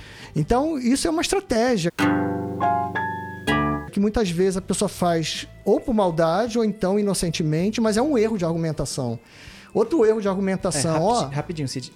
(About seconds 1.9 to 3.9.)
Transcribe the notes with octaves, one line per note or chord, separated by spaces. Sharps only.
G2 B2 F3
F5 G#5 C6
A5 G#6
D2 G#5 A#5 B5 D6